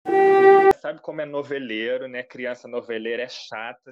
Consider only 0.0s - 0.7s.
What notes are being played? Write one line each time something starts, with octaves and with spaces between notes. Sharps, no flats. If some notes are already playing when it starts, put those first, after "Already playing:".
G4